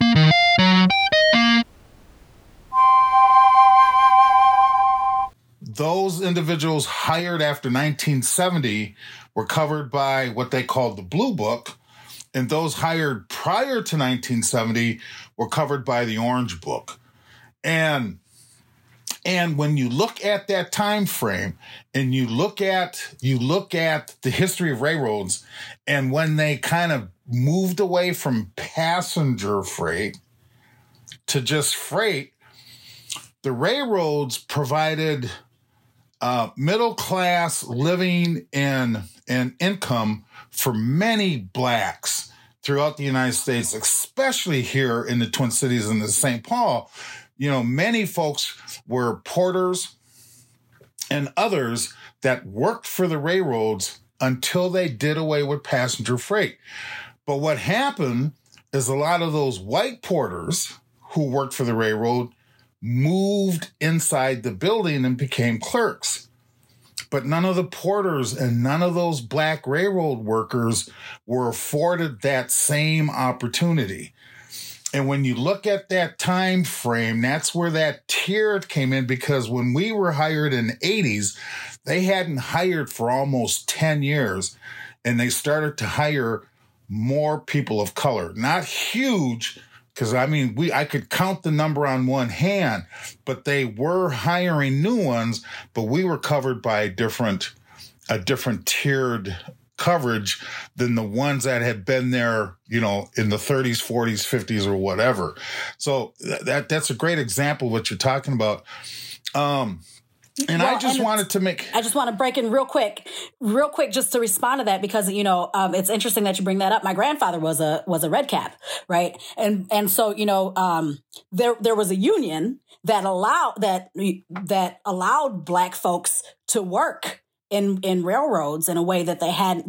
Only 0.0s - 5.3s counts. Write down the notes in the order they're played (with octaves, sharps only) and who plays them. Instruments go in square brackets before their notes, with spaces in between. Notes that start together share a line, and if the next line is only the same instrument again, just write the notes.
[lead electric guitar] A#3
D#3
F5
F#3
G5
D#5
A#3
[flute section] G5 C6